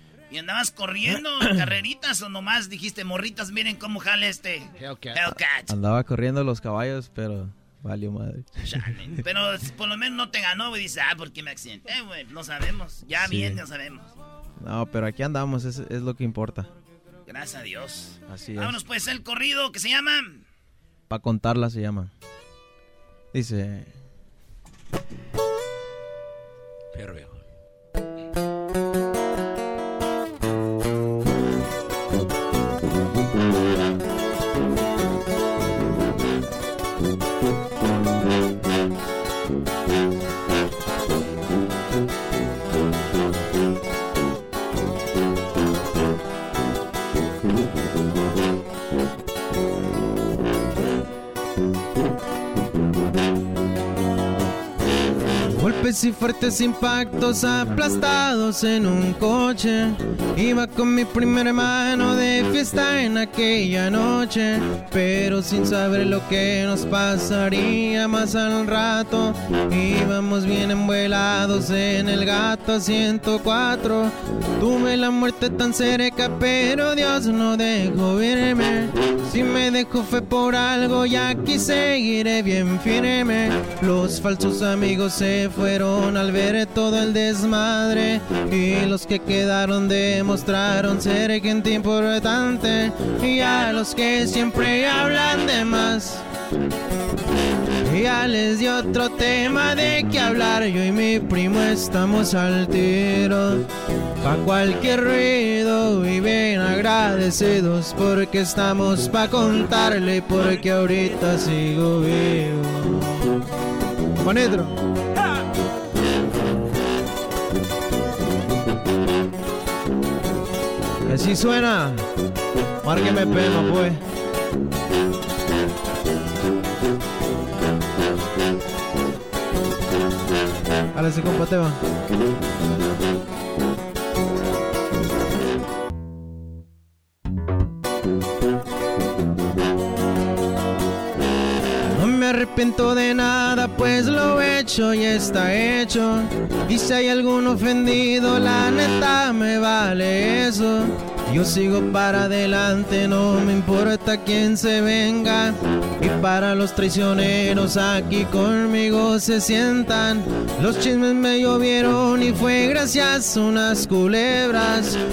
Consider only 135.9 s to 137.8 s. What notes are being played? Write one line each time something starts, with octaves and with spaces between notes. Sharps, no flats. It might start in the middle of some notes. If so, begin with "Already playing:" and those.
Already playing: E2
F#2
E2
F#2
E3